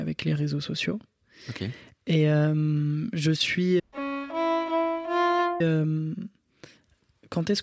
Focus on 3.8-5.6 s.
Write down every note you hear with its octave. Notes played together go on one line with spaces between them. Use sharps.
C#4
E4
E4
F4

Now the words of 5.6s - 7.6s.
euh, quand est-ce